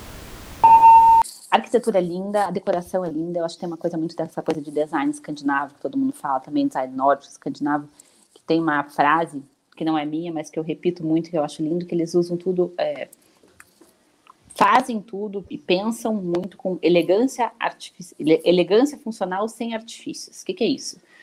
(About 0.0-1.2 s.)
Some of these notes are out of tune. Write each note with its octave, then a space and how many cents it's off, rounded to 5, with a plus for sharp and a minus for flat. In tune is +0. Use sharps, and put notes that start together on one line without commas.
A#5 -45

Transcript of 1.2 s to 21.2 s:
A arquitetura é linda, a decoração é linda. Eu acho que tem uma coisa muito dessa coisa de design escandinavo, que todo mundo fala também, design nórdico, escandinavo, que tem uma frase que não é minha, mas que eu repito muito, que eu acho lindo, que eles usam tudo, é, fazem tudo e pensam muito com elegância, elegância funcional sem artifícios. O que, que é isso?